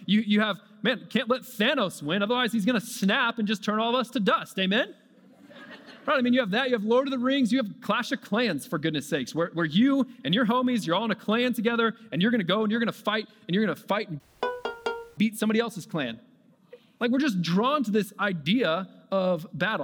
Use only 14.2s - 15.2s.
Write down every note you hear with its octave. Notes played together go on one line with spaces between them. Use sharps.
B4
A#4
A#4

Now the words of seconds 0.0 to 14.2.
You, you have, man, can't let Thanos win, otherwise he's gonna snap and just turn all of us to dust. Amen? Right, I mean, you have that, you have Lord of the Rings, you have Clash of Clans, for goodness sakes, where, where you and your homies, you're all in a clan together, and you're gonna go and you're gonna fight, and you're gonna fight and